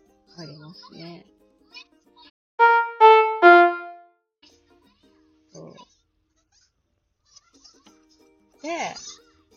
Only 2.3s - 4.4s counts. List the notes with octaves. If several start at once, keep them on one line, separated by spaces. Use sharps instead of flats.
A#4
A4
F4